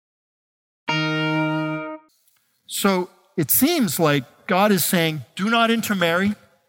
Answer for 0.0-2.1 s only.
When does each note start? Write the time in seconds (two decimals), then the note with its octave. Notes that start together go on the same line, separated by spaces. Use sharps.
0.89 D#3 D#4 A#4 A#5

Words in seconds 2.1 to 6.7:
So it seems like God is saying, do not intermarry,